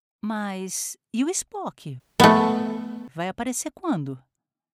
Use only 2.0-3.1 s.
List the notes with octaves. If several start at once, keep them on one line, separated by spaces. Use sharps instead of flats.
A3 B3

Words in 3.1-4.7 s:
Vai aparecer quando?